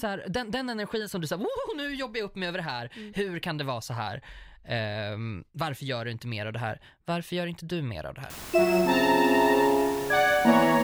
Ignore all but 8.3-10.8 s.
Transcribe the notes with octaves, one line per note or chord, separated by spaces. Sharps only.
F#3 F4 E5 E7
C#3 C4 A5 A#5
D5 F#5 G#6
E3 A#3 B3 C#5 A#5